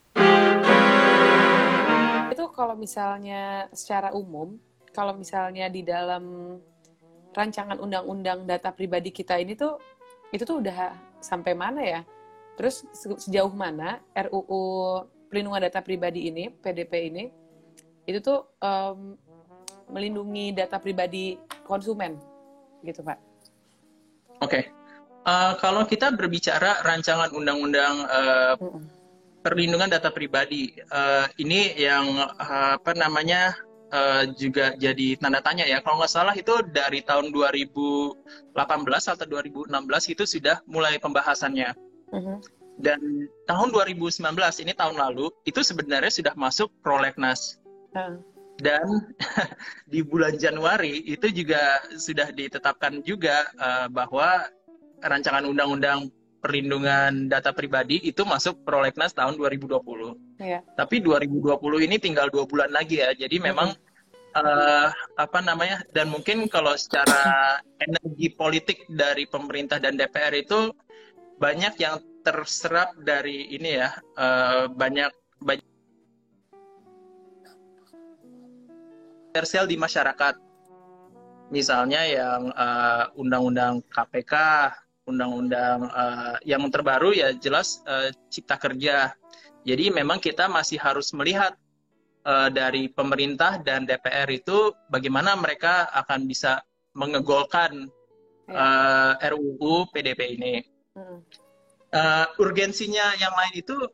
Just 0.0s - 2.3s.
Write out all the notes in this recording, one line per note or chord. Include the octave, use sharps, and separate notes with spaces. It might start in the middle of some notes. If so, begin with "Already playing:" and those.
F3 G#3 G4
F3 G3 G#3 C4 B4 C#5
D#3 A#3